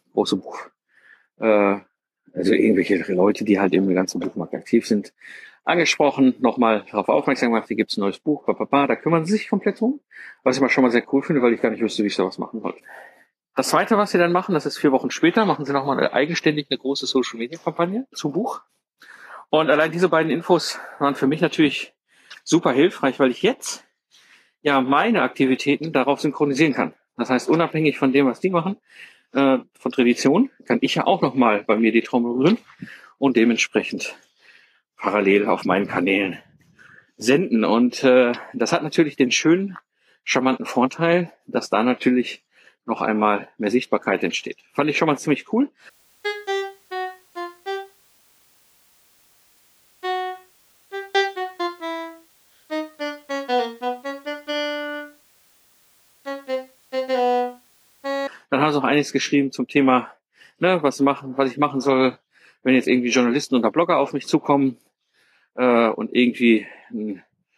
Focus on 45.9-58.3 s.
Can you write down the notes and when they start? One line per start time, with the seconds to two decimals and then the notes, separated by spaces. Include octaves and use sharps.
46.25 G#4
46.47 G4
46.92 F#4
47.36 F4
47.67 G4
50.04 F#4
50.93 G4
51.15 G4
51.37 F#4
51.60 F4
51.82 E4
52.71 D#4
53.00 D4
53.30 C#4
53.49 B3
53.59 A#3
53.82 B3
54.05 C#4
54.26 D4
54.48 D4
56.27 C#4
56.49 C4
56.93 C4
57.09 C4
57.15 B3
58.05 C#4